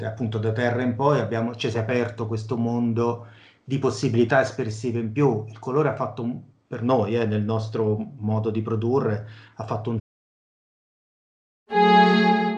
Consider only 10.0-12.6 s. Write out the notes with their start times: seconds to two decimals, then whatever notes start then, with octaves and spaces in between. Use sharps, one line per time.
11.72 F#3 A3 G#4